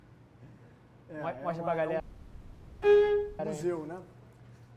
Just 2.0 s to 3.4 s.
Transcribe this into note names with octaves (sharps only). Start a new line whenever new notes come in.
G#4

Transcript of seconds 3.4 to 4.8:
É um museu, aí. né?